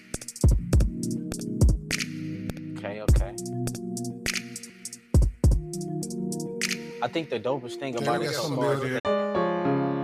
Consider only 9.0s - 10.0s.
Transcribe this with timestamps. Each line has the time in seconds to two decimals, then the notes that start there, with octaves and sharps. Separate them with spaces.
9.05 G#3 D5
9.35 F3 C#5
9.65 C#3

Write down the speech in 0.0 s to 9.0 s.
I think the dopest thing about we it got so some far is to they